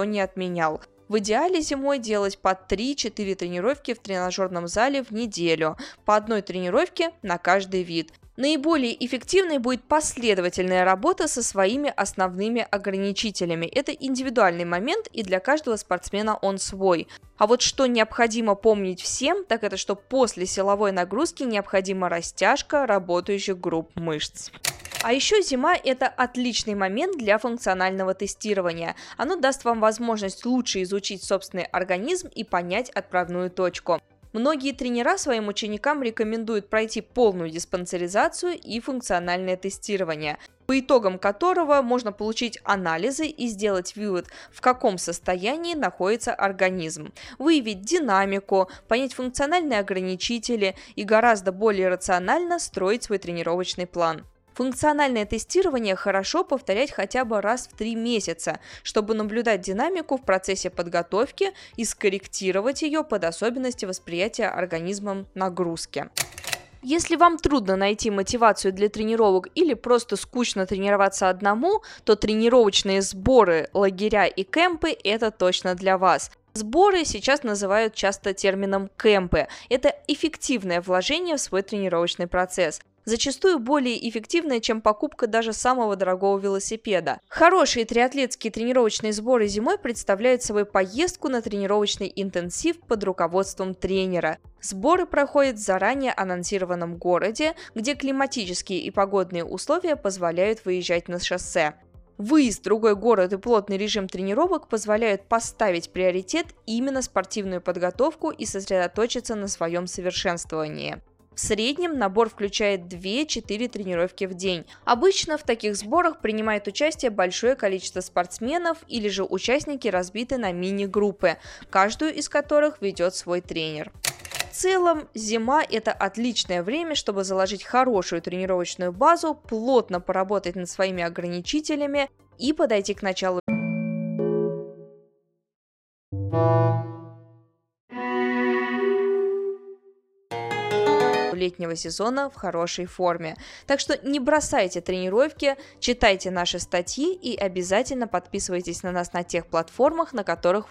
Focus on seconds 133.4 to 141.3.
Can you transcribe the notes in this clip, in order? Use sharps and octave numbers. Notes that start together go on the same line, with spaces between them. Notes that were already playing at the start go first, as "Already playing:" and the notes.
E3 A3 C#5 D7
F4 G#4 C#5
G2
A#2 E3
B3 F#4
G4
A#2
G#4
G#3
D4
B3
D#5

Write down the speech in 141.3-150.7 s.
летнего сезона в хорошей форме. Так что не бросайте тренировки, читайте наши статьи и обязательно подписывайтесь на нас на тех платформах, на которых